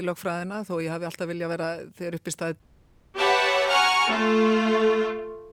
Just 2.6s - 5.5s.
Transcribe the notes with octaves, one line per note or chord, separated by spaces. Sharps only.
G4 B4 C#5 E5 F#5 A5
F#5 G#5 A#5 C#6 F6
A3 F4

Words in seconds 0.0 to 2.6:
í lögfræðina þó ég hafi alltaf vilja vera þegar upp í staði